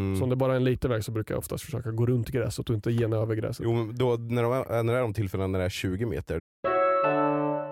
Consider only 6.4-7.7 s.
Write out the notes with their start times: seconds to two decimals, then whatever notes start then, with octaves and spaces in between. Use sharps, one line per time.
6.64 E4 F#4 C#5 E6
7.03 D3 E5 F#5 A5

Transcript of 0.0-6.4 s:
Mm. Så om det bara är en liten väg så brukar jag oftast försöka gå runt gräset och inte gena över gräset. Jo, då, när, de, är- när det är de tillfällena när det är 20 meter,